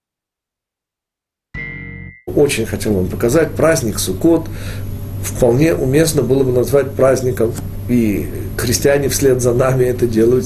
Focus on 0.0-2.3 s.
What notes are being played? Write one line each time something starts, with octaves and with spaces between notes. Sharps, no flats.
F#1 F#2 D#3 B6 C7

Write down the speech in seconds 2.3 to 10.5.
очень хотел вам показать. Праздник Суккот вполне уместно было бы назвать праздником, и христиане вслед за нами это делают,